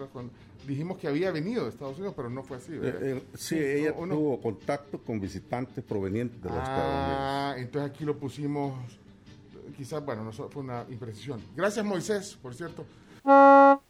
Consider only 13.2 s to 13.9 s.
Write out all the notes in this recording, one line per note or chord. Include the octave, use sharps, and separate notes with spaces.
C#4